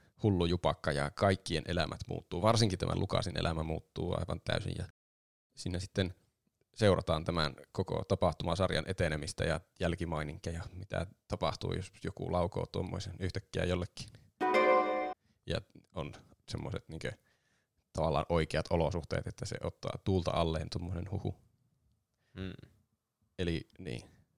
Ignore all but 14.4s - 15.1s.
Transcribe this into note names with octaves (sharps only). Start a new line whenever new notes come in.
D#4 F#4 B4
C5 D5